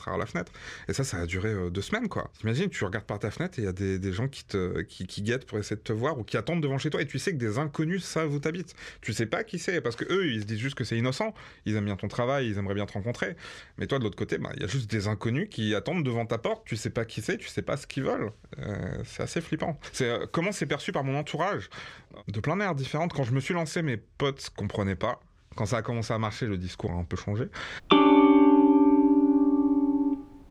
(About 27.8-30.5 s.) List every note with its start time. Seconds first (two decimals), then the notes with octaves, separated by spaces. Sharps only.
27.91 C#4 D4 G4 D6